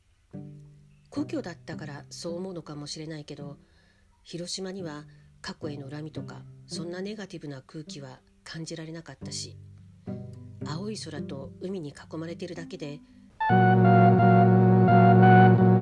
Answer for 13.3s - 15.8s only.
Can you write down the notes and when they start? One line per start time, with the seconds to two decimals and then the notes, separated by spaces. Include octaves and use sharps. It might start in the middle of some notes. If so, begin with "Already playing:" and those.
13.40 A5
13.49 A#2 F#3 F#5
13.84 F5
14.18 A#2 F#3 F5
14.88 A#2 F#3 F5
15.22 F#5
15.58 A#2 F#3